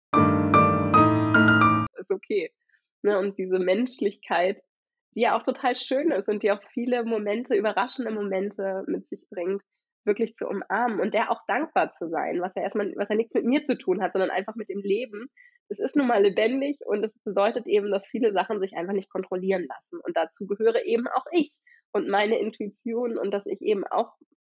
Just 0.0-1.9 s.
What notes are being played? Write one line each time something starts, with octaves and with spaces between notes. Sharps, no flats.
G2 D#3 A3 D4 D6
G2 D#3 A3 D4 D6
A2 A3 D#4 D#6
A2 A3 D#4 F6
F6
D6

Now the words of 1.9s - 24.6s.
Ist okay. Ne? Und diese Menschlichkeit, die ja auch total schön ist und die auch viele Momente, überraschende Momente mit sich bringt, wirklich zu umarmen und der auch dankbar zu sein, was ja erstmal, was ja nichts mit mir zu tun hat, sondern einfach mit dem Leben. Es ist nun mal lebendig und es bedeutet eben, dass viele Sachen sich einfach nicht kontrollieren lassen. Und dazu gehöre eben auch ich und meine Intuition und dass ich eben auch